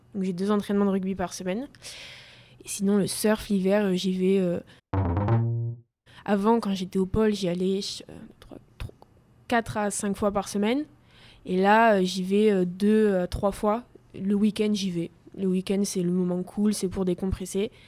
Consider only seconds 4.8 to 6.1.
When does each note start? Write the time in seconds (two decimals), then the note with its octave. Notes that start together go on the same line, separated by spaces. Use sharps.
4.93 G2
5.05 F2
5.16 G#2
5.28 A#2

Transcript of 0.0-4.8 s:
Donc, j'ai deux entraînements de rugby par semaine. Et sinon, le surf, l'hiver, euh, j'y vais.